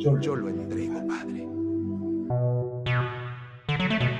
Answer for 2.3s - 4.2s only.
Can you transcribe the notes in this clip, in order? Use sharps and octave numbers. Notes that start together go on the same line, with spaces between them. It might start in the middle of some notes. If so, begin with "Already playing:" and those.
Already playing: B2
B2
D3
F#3
A3
B2